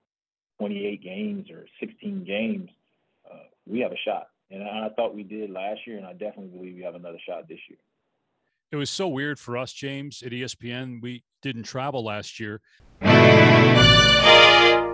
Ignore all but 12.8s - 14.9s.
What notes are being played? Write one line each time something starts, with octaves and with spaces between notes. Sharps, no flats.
G#2 B2 D3 F3 A3 E4
A1 D5 F#6
F4 G#4 A#4 D5 D#5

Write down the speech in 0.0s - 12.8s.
28 games or 16 games, uh, we have a shot. And I thought we did last year, and I definitely believe we have another shot this year. It was so weird for us, James, at ESPN. We didn't travel last year.